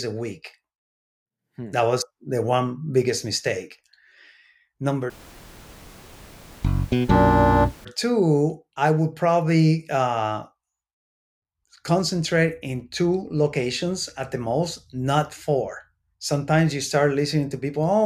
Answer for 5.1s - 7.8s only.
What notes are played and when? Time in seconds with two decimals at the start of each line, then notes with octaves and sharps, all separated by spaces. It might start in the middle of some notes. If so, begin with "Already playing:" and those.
6.64 F#1
6.92 B2
7.09 B1 F#2 A#2 D4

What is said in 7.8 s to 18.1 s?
two, I would probably uh, concentrate in two locations at the most, not four. Sometimes you start listening to people, oh,